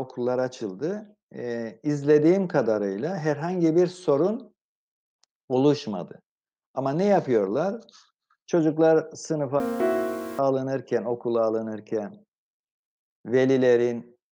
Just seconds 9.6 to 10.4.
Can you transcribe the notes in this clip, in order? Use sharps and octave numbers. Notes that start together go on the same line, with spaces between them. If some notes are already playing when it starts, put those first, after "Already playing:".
Already playing: A#3 C4
E4 F#4